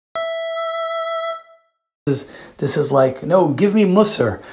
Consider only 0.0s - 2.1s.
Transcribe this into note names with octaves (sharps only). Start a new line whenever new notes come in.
E5 E6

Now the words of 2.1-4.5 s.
is this is like, no, give me musser.